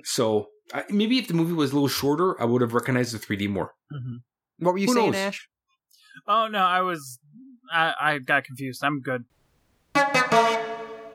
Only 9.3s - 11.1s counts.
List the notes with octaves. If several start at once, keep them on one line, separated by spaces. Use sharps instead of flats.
C#4
B3
A3